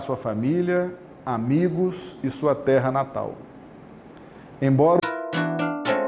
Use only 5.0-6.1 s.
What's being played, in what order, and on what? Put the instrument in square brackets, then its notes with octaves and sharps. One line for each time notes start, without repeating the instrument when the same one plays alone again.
[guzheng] E4 F4 A#4 B4
E3 B3 D4 F#4
D4 F5
G#3 A3 C4 C#4 F4 A4